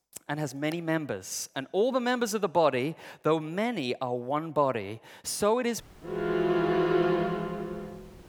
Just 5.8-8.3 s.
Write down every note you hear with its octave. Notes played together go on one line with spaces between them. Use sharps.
E3 F3 G#3 F4 F#4